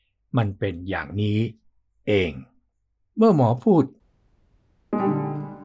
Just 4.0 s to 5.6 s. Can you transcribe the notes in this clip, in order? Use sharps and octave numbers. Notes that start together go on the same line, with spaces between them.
G#3
G3
D3